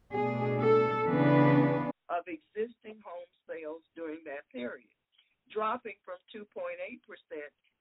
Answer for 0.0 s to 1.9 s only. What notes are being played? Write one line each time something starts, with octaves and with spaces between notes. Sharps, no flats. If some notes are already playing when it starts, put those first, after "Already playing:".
B2 A3 D4 G#4
A4
C#3 E3 B3 D4 B4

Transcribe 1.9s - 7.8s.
of existing home sales during that period, dropping from 2.8%